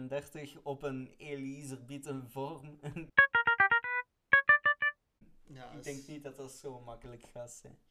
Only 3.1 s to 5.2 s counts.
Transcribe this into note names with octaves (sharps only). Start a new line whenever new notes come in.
C#5
A#4
A#4
G4
A#4
B4
C#5
D5
D5
D5